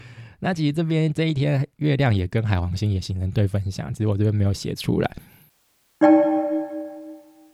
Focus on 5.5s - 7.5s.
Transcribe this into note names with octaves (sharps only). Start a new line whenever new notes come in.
D#4 D5 G5 A5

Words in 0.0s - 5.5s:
那其实这边这一天，月亮也跟海王星也形成对分享，只是我这边没有写出来